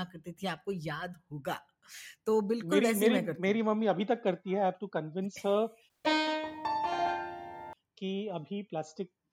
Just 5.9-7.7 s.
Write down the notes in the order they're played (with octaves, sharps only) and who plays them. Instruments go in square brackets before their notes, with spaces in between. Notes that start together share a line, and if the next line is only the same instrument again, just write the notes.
[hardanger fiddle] D#4 [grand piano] D#5
[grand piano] A#5
A5
[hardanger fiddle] F4 [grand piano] A5
[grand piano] G5
F5
G5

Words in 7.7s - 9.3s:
कि अभी प्लास्टिक